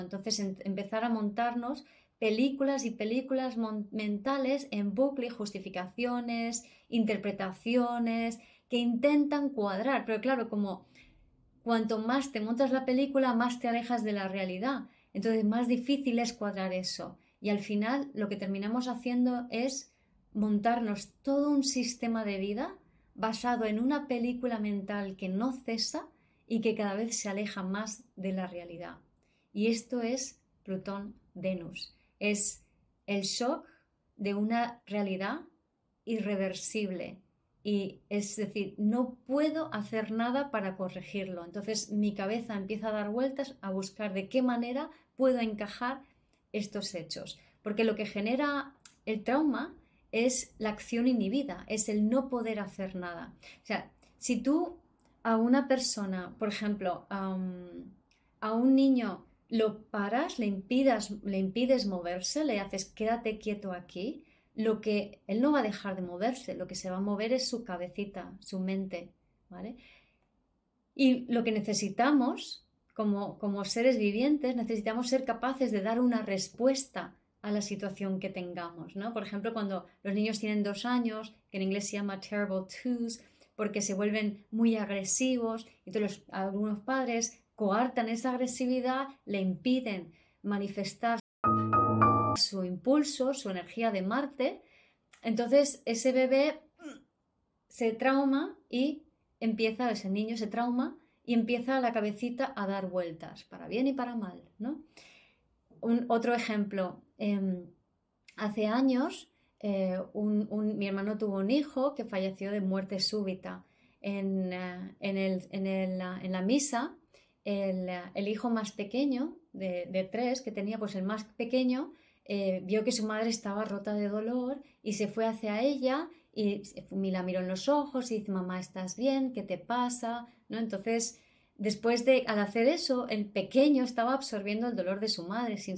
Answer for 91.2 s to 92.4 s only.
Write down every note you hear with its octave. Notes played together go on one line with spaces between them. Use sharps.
A2 D#6
D#6
A2
D6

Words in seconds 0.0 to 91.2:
Entonces empezar a montarnos películas y películas mentales en bucle, justificaciones, interpretaciones que intentan cuadrar. Pero claro, como cuanto más te montas la película, más te alejas de la realidad. Entonces, más difícil es cuadrar eso. Y al final, lo que terminamos haciendo es montarnos todo un sistema de vida basado en una película mental que no cesa y que cada vez se aleja más de la realidad. Y esto es Plutón Venus. Es el shock de una realidad irreversible. Y es decir, no puedo hacer nada para corregirlo. Entonces mi cabeza empieza a dar vueltas a buscar de qué manera puedo encajar estos hechos. Porque lo que genera el trauma es la acción inhibida, es el no poder hacer nada. O sea, si tú a una persona, por ejemplo, a un niño lo paras, le, impidas, le impides moverse, le haces quédate quieto aquí, lo que él no va a dejar de moverse, lo que se va a mover es su cabecita, su mente, ¿vale? Y lo que necesitamos como, como seres vivientes, necesitamos ser capaces de dar una respuesta a la situación que tengamos, ¿no? Por ejemplo, cuando los niños tienen dos años, que en inglés se llama terrible twos, porque se vuelven muy agresivos, y todos algunos padres coartan esa agresividad, le impiden manifestar